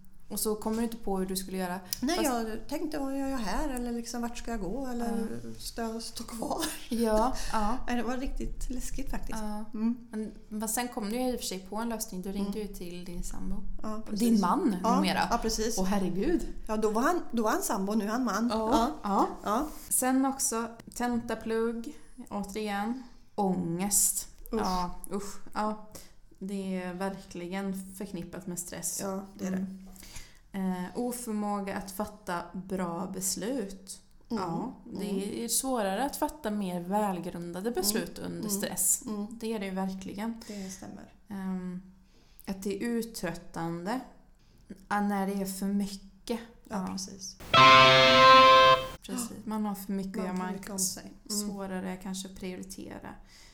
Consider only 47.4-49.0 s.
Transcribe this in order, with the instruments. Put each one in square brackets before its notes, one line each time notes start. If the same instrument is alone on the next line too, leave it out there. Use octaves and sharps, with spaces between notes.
[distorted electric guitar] C5 E5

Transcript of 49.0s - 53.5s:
precis. Man har för mycket att göra. Man sig. Mm. svårare kanske att prioritera.